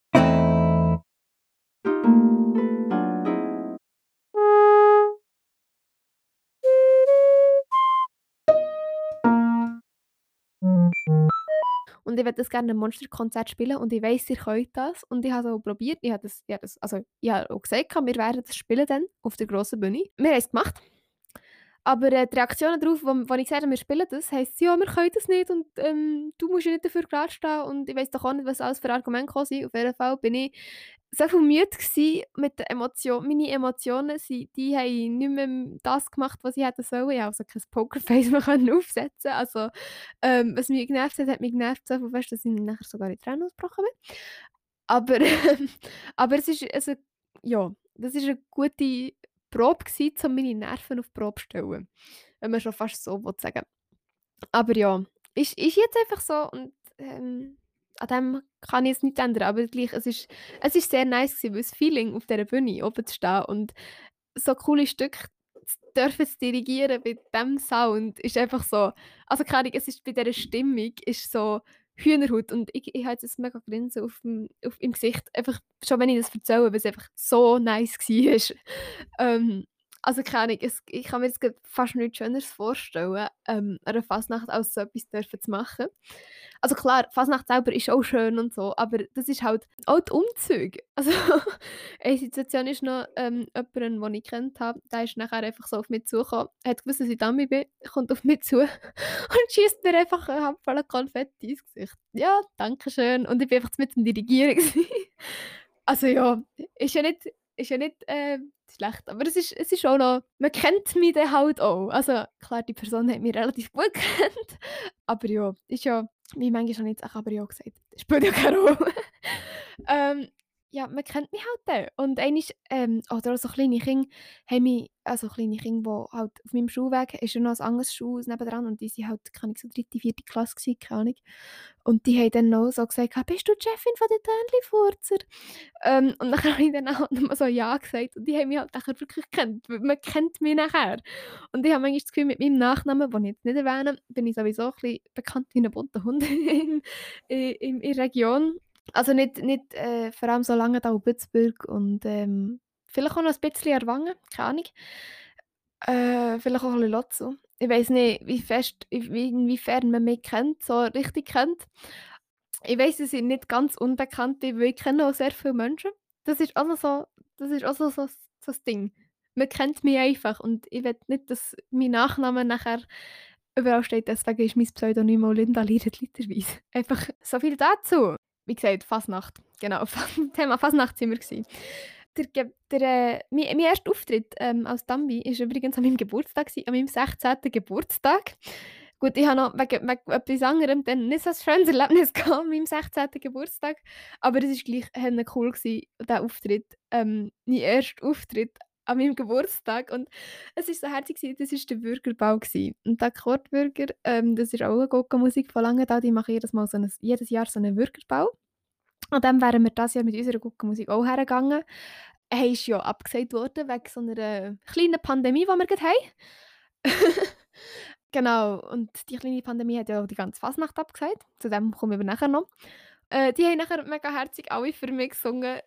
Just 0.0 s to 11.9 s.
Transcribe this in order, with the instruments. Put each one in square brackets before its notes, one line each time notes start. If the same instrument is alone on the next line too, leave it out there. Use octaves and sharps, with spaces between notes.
[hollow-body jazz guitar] E2 E3 A3 C4 D#4 E4
[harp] D#4 F4 G4
A3 A#3
A4 B4
F#3 D4 F4 F#5 G#5
C4 D#4 E4 G#4 D#5
[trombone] G#4
[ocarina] C5
C#5
C6
[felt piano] D#5
A#3
[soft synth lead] F#3
F3
D7
D#3
E6
D#5
B5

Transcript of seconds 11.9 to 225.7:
und ich würde das gerne ein Monsterkonzert spielen und ich weiss, ihr könnt das und ich habe es auch probiert, ich habe das, ich habe das, also ich habe auch gesagt, wir werden das spielen dann auf der grossen Bühne. Wir haben es gemacht, aber äh, die Reaktionen darauf, wo, ich gesagt habe, wir spielen das, heisst, ja, wir können das nicht und ähm, du musst ja nicht dafür gerade stehen und ich weiß doch auch nicht, was alles für Argumente kommen sind. Auf jeden Fall bin ich so viel müde mit den Emotionen. Meine Emotionen, sie, die haben nicht mehr das gemacht, was ich hätte sollen. Ich also kein Pokerface mehr können aufsetzen Also, ähm, was mich genervt hat, hat mich genervt so viel fest, dass ich nachher sogar in Tränen ausgebrochen bin. Aber, aber es ist, also, ja, das ist eine gute Probe gewesen, um meine Nerven auf die Probe zu stellen. Wenn man schon fast so sagen. Aber ja, ist, ist jetzt einfach so und ähm, an dem kann ich jetzt nicht ändern, aber gleich, es ist, es ist sehr nice gewesen, weil das Feeling auf dieser Bühne oben zu stehen und so coole Stücke dürfen zu dirigieren bei diesem Sound ist einfach so, also keine Ahnung, es ist bei dieser Stimmung ist so Hühnerhaut und ich, ich habe jetzt mega Grinsen auf dem, auf, im Gesicht, einfach schon wenn ich das erzähle, weil es einfach so nice war. ähm, also keine Ahnung, es, ich kann mir jetzt fast nichts Schöneres vorstellen, ähm, eine Fasnacht als so etwas dürfen zu machen. Also klar, Fasnacht selber ist auch schön und so, aber das ist halt auch die Umzüge. Also eine Situation ist noch, ähm, jemand, den ich kennt habe, der ist nachher einfach so auf mich zugekommen, hat gewusst, dass ich Dummy bin, kommt auf mich zu und schießt mir einfach einen Handvoll Konfetti ins Gesicht. Ja, danke schön. Und ich bin einfach mit dem Dirigieren. also ja, ist ja nicht, ist ja nicht äh, schlecht. Aber es ist, es ist auch noch, man kennt mich dann halt auch. Also klar, die Person hat mich relativ gut kennt. Aber ja, ist ja, wie manchmal schon jetzt auch aber ja gesagt, spielt ja keine Rolle. ähm, ja, man kennt mich halt dann. Und einmal, ähm, oder so kleine Kinder haben mich, also kleine Kinder, die halt auf meinem Schulweg, ist ja noch ein anderes Schulhaus nebenan und die waren halt, kann ich so dritte, vierte Klasse gewesen, keine Ahnung. Und die haben dann noch so gesagt, bist du die Chefin von der Tönli-Furzer? Ähm, und dann habe ich dann auch nochmal so Ja gesagt und die haben mich halt nachher wirklich gekannt, man kennt mich nachher. Und ich habe manchmal das Gefühl, mit meinem Nachnamen, den ich jetzt nicht erwähne, bin ich sowieso ein bisschen bekannt wie ein bunter Hund in, in, in der Region. Also nicht, nicht äh, vor allem so lange da Bützburg und ähm, vielleicht auch noch ein bisschen Erwangen, keine Ahnung. Äh, vielleicht auch ein bisschen Lotso. Ich weiß nicht, wie fest, inwiefern man mich kennt, so richtig kennt. Ich weiß, sie sind nicht ganz unbekannt, weil ich kenne auch sehr viele Menschen. Das ist auch so, das ist auch so, so, so das Ding. Man kennt mich einfach und ich will nicht, dass mein Nachname nachher überall steht, deswegen ist mein Pseudonym auch Linda Lieder Literweise. Einfach so viel dazu wie gesagt, Fasnacht. Genau, Thema Fasnacht sind wir. Gewesen. Der, der, äh, mein, mein erster Auftritt ähm, als Dambi war übrigens an meinem Geburtstag, gewesen, an meinem 16. Geburtstag. Gut, ich habe noch wegen, wegen etwas anderem dann nicht so ein schönes Erlebnis gehabt an meinem 16. Geburtstag, aber es war gleich cool, gewesen, der Auftritt, ähm, mein erster Auftritt an meinem Geburtstag und es war so herzig, das war der Bürgerbau. Und der Akkordbürger, ähm, das ist auch eine Gocca-Musik von Langenthal, die machen jedes, Mal so ein, jedes Jahr so einen Bürgerbau. Und dann wären wir das Jahr mit unserer Gocca-Musik auch hergegangen. Er ist ja abgesagt worden wegen so einer kleinen Pandemie, die wir gerade haben. Genau, und die kleine Pandemie hat ja auch die ganze Fasnacht abgesagt. Zu dem kommen wir nachher noch. Äh, die haben nachher mega herzig alle für mich gesungen.